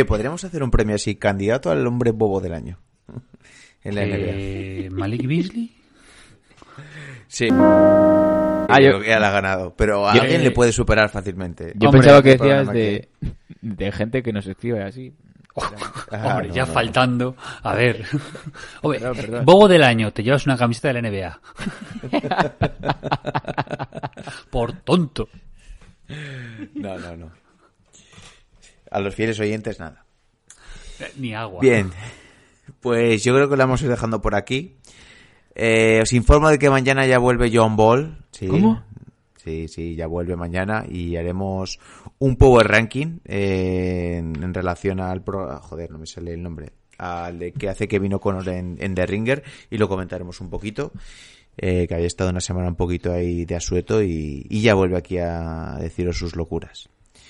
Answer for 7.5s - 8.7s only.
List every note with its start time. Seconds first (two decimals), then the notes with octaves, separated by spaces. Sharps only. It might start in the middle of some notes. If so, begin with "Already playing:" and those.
Already playing: G2 F3 C4
7.59 D#4